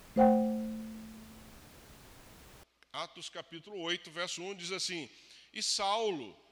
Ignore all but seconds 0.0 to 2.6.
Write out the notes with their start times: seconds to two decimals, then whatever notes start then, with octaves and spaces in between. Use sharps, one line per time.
0.16 A3 C5 F#5 G5